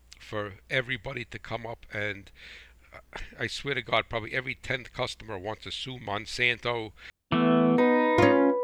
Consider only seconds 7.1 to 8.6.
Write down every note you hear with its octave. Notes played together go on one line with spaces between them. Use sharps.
E3 A3 B3
D#4 B4
C#4 F4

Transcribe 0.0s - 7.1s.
for everybody to come up and uh, I swear to God, probably every tenth customer wants to sue Monsanto,